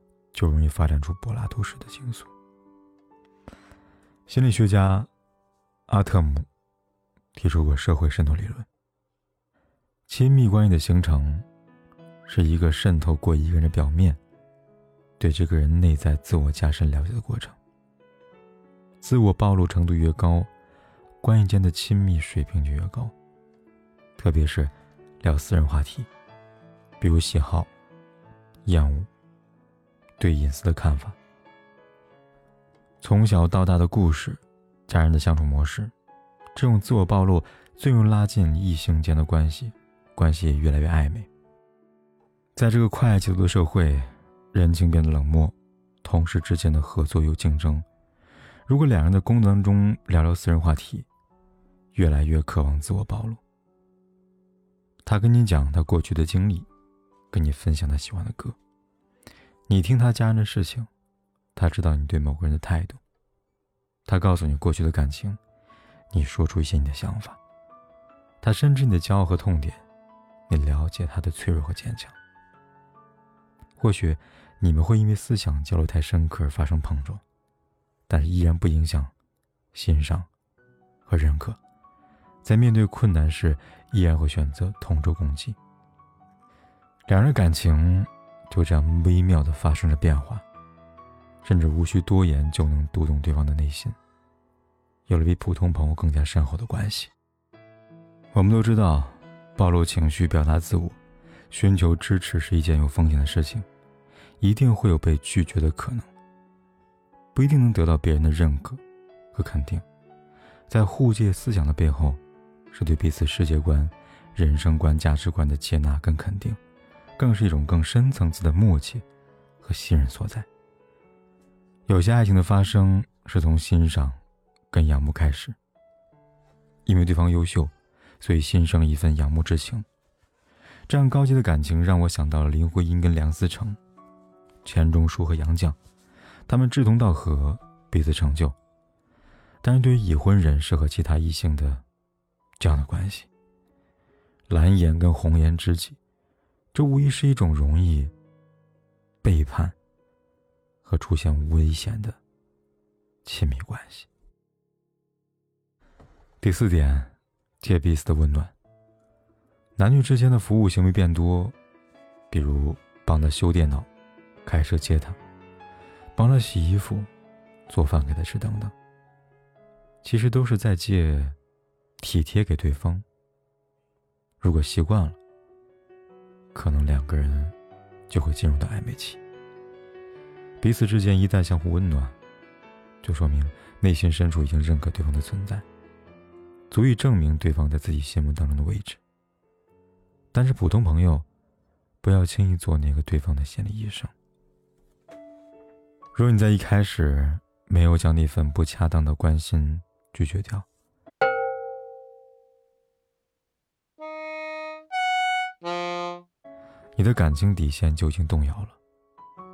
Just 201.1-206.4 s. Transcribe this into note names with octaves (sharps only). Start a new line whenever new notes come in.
A#4 C5 G5
D#4
F#5
F3